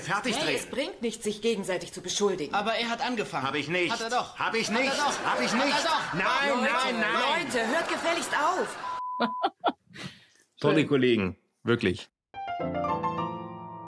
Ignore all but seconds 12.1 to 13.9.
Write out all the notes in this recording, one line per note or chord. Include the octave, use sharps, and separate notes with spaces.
G5
F5
F2 D3 F3 C5 E5
D5 F5
D6
A2 E3 G3 A5 C6
A5 C6
A2 F3 A#5 D6